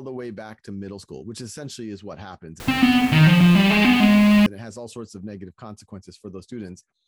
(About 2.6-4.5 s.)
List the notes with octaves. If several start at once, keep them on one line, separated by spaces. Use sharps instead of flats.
C4
B3
D#3
F3
F3
G3
G#3
B3
G#3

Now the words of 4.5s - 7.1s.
And it has all sorts of negative consequences for those students.